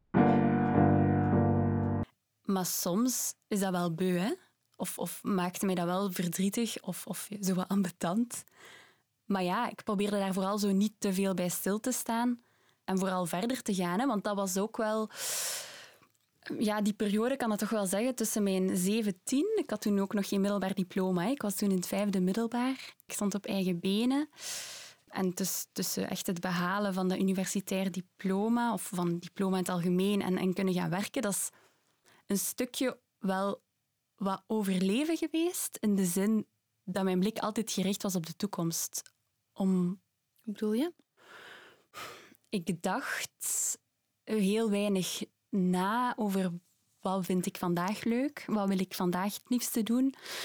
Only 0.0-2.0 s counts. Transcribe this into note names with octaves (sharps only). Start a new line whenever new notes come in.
G1 G2 D3 A#3
G1 G2 D3 A#3
G1 G2 D3 A#3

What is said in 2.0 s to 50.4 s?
Maar soms is dat wel beu, hè? Of, of maakte mij dat wel verdrietig of, of zo wat ambetant. Maar ja, ik probeerde daar vooral zo niet te veel bij stil te staan en vooral verder te gaan. Hè? Want dat was ook wel... Ja, die periode kan ik toch wel zeggen, tussen mijn 17... Ik had toen ook nog geen middelbaar diploma. Hè. Ik was toen in het vijfde middelbaar. Ik stond op eigen benen. En dus, tussen echt het behalen van de universitair diploma, of van diploma in het algemeen, en, en kunnen gaan werken, dat is een stukje wel wat overleven geweest. In de zin dat mijn blik altijd gericht was op de toekomst. Om... Hoe bedoel je? Ik dacht heel weinig na over wat vind ik vandaag leuk, wat wil ik vandaag het liefste doen,